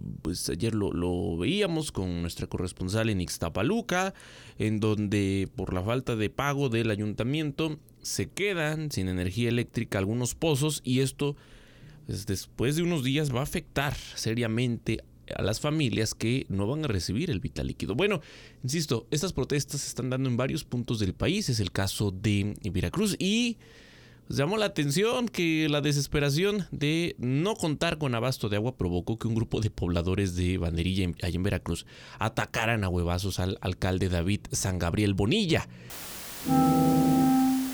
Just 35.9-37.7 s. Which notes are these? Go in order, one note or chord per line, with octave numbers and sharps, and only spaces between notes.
G1 D#2 E3 C4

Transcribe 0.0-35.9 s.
pues ayer lo, lo, veíamos con nuestra corresponsal en Ixtapaluca, en donde por la falta de pago del ayuntamiento se quedan sin energía eléctrica algunos pozos y esto pues, después de unos días va a afectar seriamente a las familias que no van a recibir el vital líquido. Bueno, insisto, estas protestas se están dando en varios puntos del país, es el caso de Veracruz y pues, llamó la atención que la desesperación de no contar con abasto de agua provocó que un grupo de pobladores de Banderilla, allá en Veracruz, atacaran a huevazos al alcalde David San Gabriel Bonilla.